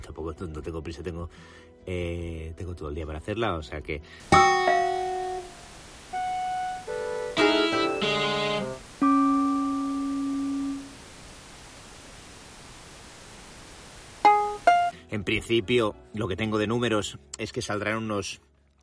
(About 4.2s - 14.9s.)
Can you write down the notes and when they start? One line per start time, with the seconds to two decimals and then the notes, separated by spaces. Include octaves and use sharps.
4.32 F#4 G5 D#6 E6
4.67 F5
6.13 F#5
6.88 G3 A4 B4
7.38 A3 D#4 E4 F#4 G#4 F6
7.72 F2 D3 G4 E6
8.02 D3 G#3
8.60 C3
9.02 C#4 D6
14.25 G#4
14.67 F5